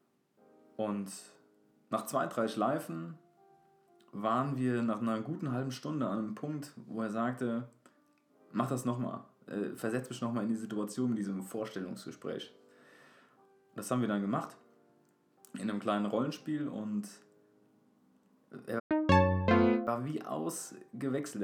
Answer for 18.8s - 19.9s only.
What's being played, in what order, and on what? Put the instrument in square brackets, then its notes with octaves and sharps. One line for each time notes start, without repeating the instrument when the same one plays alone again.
[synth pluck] D#4
[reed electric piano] F#2 [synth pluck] C#5 A5
[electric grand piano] A3 B3 [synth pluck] F4 C5